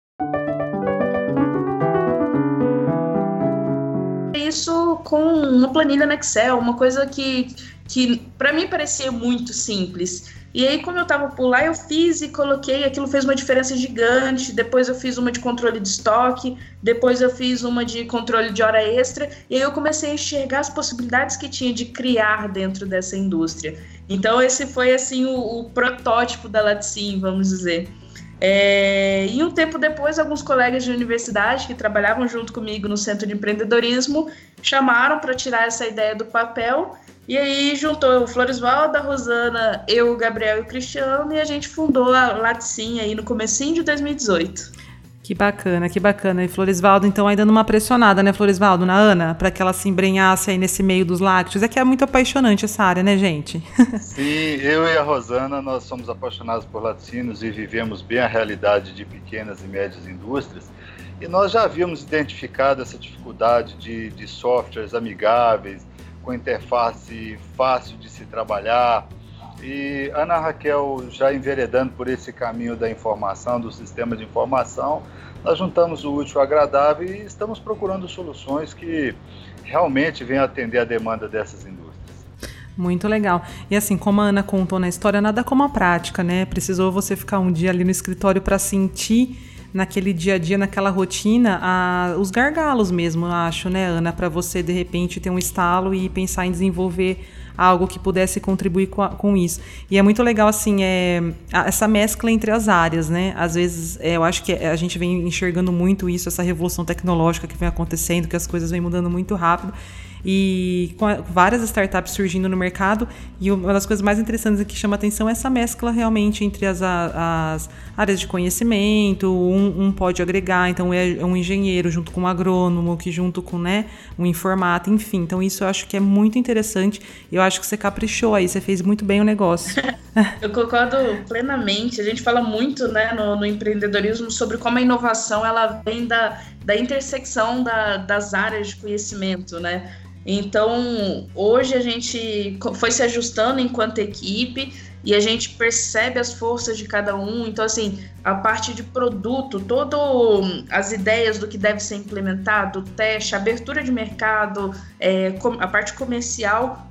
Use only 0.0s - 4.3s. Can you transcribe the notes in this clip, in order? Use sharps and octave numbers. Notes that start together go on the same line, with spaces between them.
D3 F#5
D5
D3 E5
D5
G3
B4
C#5
B3 D5
D5
C#3
C#4
D4
C#3 F#4
G4
E3 G4
F#4
B3 E4
D4
C#3 D4
B3
E3
G3
C#3 E4
C#3
F#3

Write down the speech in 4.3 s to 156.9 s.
isso com uma planilha no Excel, uma coisa que, que para mim parecia muito simples. E aí, como eu estava por lá, eu fiz e coloquei, aquilo fez uma diferença gigante. Depois eu fiz uma de controle de estoque, depois eu fiz uma de controle de hora extra, e aí eu comecei a enxergar as possibilidades que tinha de criar dentro dessa indústria. Então, esse foi assim o, o protótipo da Latsim, vamos dizer. É, e um tempo depois, alguns colegas de universidade que trabalhavam junto comigo no centro de empreendedorismo chamaram para tirar essa ideia do papel e aí juntou o Floresvaldo, a Rosana, eu, o Gabriel e o Cristiano e a gente fundou a Laticin aí no comecinho de 2018. Que bacana, que bacana. E Floresvaldo, então, aí dando uma pressionada, né, Floresvaldo, na Ana, para que ela se embrenhasse aí nesse meio dos lácteos. É que é muito apaixonante essa área, né, gente? Sim, eu e a Rosana, nós somos apaixonados por laticínios e vivemos bem a realidade de pequenas e médias indústrias. E nós já havíamos identificado essa dificuldade de, de softwares amigáveis, com interface fácil de se trabalhar. E Ana Raquel, já enveredando por esse caminho da informação, do sistema de informação, nós juntamos o útil ao agradável e estamos procurando soluções que realmente venham atender a demanda dessas indústrias. Muito legal. E assim, como a Ana contou na história, nada como a prática, né? Precisou você ficar um dia ali no escritório para sentir naquele dia a dia, naquela rotina, a, os gargalos mesmo, acho, né, Ana, para você de repente ter um estalo e pensar em desenvolver algo que pudesse contribuir com, a, com isso. E é muito legal, assim, é, essa mescla entre as áreas, né? Às vezes, é, eu acho que a gente vem enxergando muito isso, essa revolução tecnológica que vem acontecendo, que as coisas vêm mudando muito rápido e com várias startups surgindo no mercado. E uma das coisas mais interessantes que chama atenção é essa mescla realmente entre as, as áreas de conhecimento. Um, um, pode agregar, então é um engenheiro junto com um agrônomo, que junto com né, um informata, enfim. Então isso eu acho que é muito interessante. Eu acho que você caprichou aí, você fez muito bem o negócio. eu concordo plenamente. A gente fala muito né, no, no empreendedorismo sobre como a inovação ela vem da, da intersecção da, das áreas de conhecimento, né? Então, hoje a gente foi se ajustando enquanto equipe e a gente percebe as forças de cada um. Então, assim, a parte de produto, todas as ideias do que deve ser implementado, teste, abertura de mercado, é, a parte comercial,